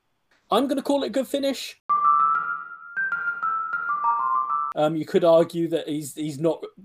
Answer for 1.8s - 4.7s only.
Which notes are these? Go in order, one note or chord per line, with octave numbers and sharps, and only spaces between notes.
D6
E6
E6
F6
G6
F6
F6
E6
F6
D6
A#5
C6
D6
E6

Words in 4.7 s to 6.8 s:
Um, you could argue that he's he's not